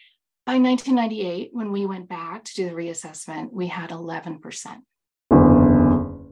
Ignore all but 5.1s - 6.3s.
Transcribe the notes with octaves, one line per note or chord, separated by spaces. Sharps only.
F#1 E2 D3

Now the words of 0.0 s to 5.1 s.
by 1998, when we went back to do the reassessment, we had 11%